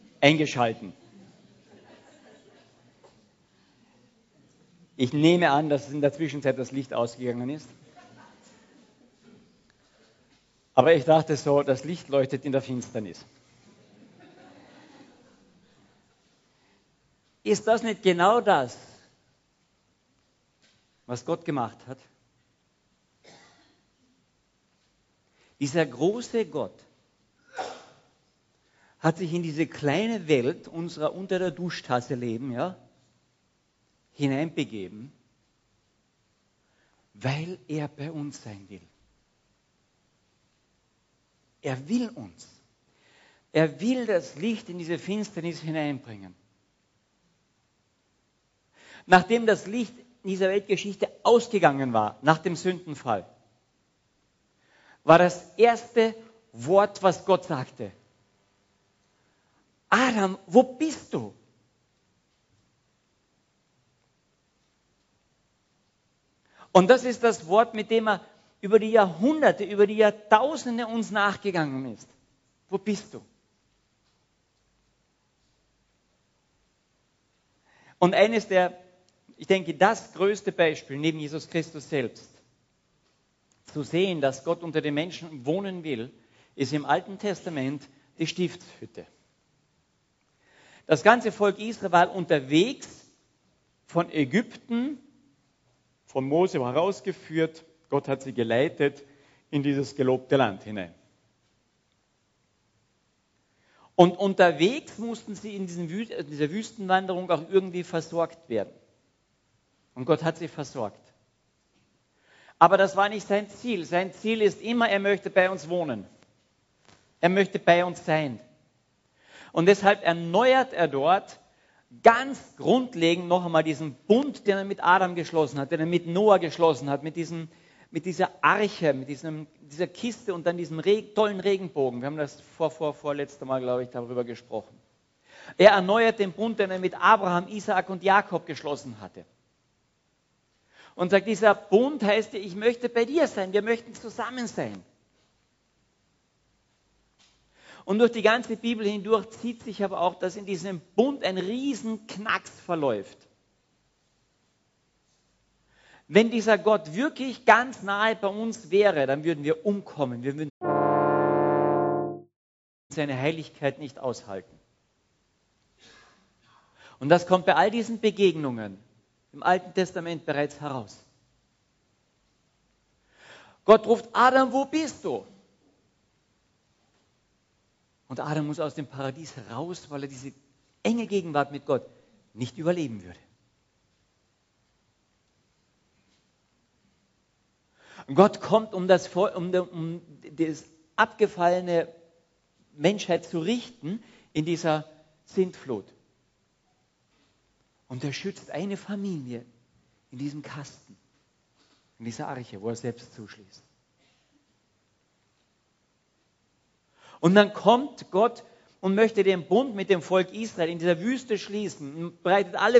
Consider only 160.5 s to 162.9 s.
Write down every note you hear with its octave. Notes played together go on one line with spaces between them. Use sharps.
G#2 D3 F4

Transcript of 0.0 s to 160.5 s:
eingeschalten. Ich nehme an, dass in der Zwischenzeit das Licht ausgegangen ist. Aber ich dachte so, das Licht leuchtet in der Finsternis. Ist das nicht genau das, was Gott gemacht hat? Dieser große Gott hat sich in diese kleine Welt unserer unter der Duschtasse leben, ja, hineinbegeben, weil er bei uns sein will. Er will uns. Er will das Licht in diese Finsternis hineinbringen nachdem das Licht in dieser Weltgeschichte ausgegangen war, nach dem Sündenfall, war das erste Wort, was Gott sagte. Adam, wo bist du? Und das ist das Wort, mit dem er über die Jahrhunderte, über die Jahrtausende uns nachgegangen ist. Wo bist du? Und eines der ich denke, das größte Beispiel neben Jesus Christus selbst, zu sehen, dass Gott unter den Menschen wohnen will, ist im Alten Testament die Stiftshütte. Das ganze Volk Israel war unterwegs von Ägypten, von Mose herausgeführt, Gott hat sie geleitet in dieses gelobte Land hinein. Und unterwegs mussten sie in dieser Wüstenwanderung auch irgendwie versorgt werden. Und Gott hat sie versorgt. Aber das war nicht sein Ziel. Sein Ziel ist immer, er möchte bei uns wohnen. Er möchte bei uns sein. Und deshalb erneuert er dort ganz grundlegend noch einmal diesen Bund, den er mit Adam geschlossen hat, den er mit Noah geschlossen hat, mit, diesem, mit dieser Arche, mit diesem, dieser Kiste und dann diesem Reg tollen Regenbogen. Wir haben das vor, vor, vorletzte Mal, glaube ich, darüber gesprochen. Er erneuert den Bund, den er mit Abraham, Isaak und Jakob geschlossen hatte. Und sagt, dieser Bund heißt, ich möchte bei dir sein, wir möchten zusammen sein. Und durch die ganze Bibel hindurch zieht sich aber auch, dass in diesem Bund ein Riesenknacks verläuft. Wenn dieser Gott wirklich ganz nahe bei uns wäre, dann würden wir umkommen, wir würden